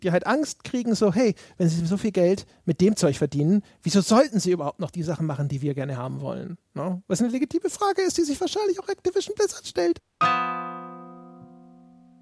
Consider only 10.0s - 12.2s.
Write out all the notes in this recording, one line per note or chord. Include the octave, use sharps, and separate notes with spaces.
F3 B3 A5 D#6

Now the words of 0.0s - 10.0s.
die halt Angst kriegen, so, hey, wenn sie so viel Geld mit dem Zeug verdienen, wieso sollten sie überhaupt noch die Sachen machen, die wir gerne haben wollen? No? Was eine legitime Frage ist, die sich wahrscheinlich auch Activision Blizzard stellt.